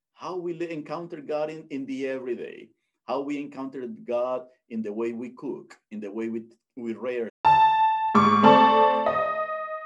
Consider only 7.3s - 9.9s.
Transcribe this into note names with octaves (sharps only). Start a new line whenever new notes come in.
A5
G#2 C#6 D6
A3 C4 D5 A5 C#6
D#5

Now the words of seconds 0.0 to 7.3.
how we encounter God in, in the everyday, how we encountered God in the way we cook, in the way we, we rear